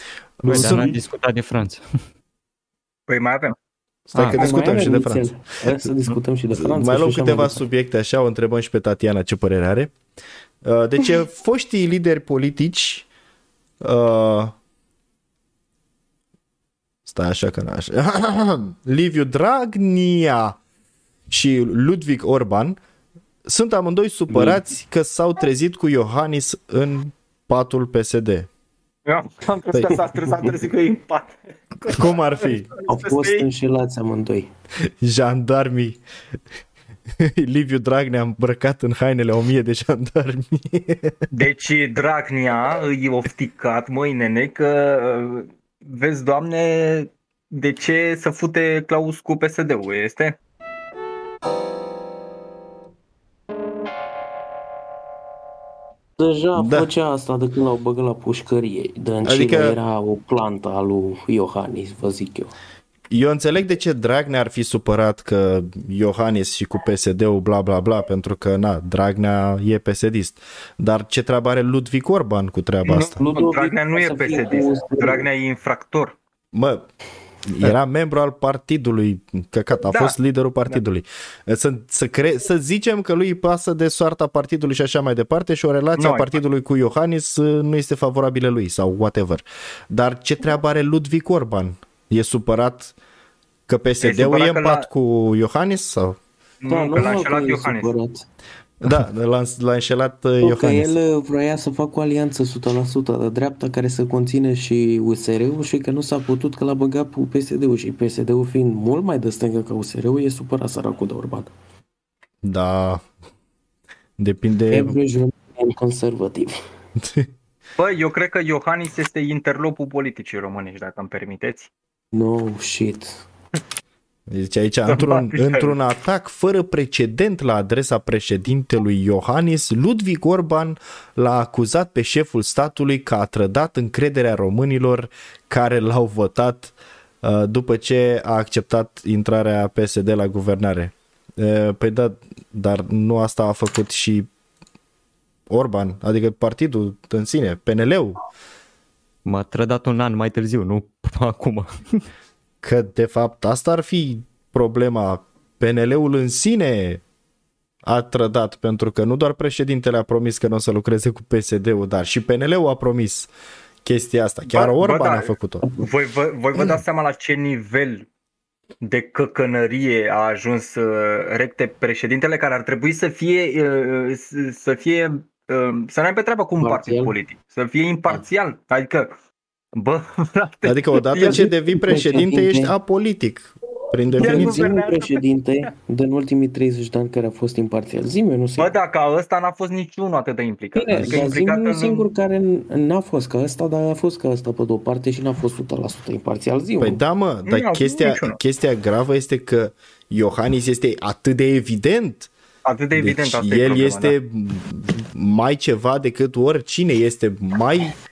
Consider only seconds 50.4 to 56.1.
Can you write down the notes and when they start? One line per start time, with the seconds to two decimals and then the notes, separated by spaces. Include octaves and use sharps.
50.62 E5
50.95 F#4 A4
51.43 F3 G3 B3 C#4 D#4 E4
53.49 G#3 A3 D4 G#4
53.86 C#5 D5 F5 F#5 G#5 C6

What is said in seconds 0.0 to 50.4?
Băi, dar sunt- n-am discutat de Franța. Păi mai avem. Stai Ah, că Mai discutăm are și de nițel. Franța. Hai să discutăm și de Franța. mai și luăm așa câteva departe. subiecte așa, o întrebăm și pe Tatiana ce părere are. Uh, Deci foștii lideri politici uh, stai așa că n-așa Liviu Dragnea și Ludwig Orban sunt amândoi supărați că s-au trezit cu Iohannis în patul PSD. Eu am crezut că s-a stresat, trebuie să că e în pat. Cum ar fi? Au fost înșelați amândoi. Jandarmii Liviu Dragnea îmbrăcat în hainele o mie de jandarmi. Deci Dragnea îi ofticat, măi nene, că uh, vezi, doamne, de ce să fute Claus cu PSD-ul, este?